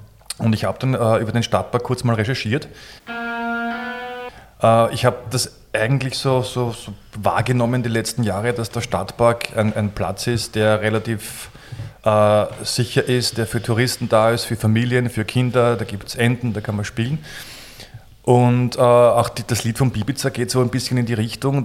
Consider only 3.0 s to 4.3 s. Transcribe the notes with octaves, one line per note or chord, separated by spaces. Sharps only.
A#3
B3